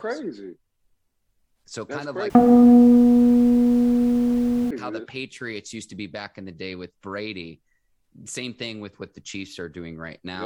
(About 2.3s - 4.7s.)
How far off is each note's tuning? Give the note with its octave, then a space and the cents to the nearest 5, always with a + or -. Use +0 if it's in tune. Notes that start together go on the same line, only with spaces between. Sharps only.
B3 -35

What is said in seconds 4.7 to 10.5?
like how the Patriots used to be back in the day with Brady. Same thing with what the Chiefs are doing right now.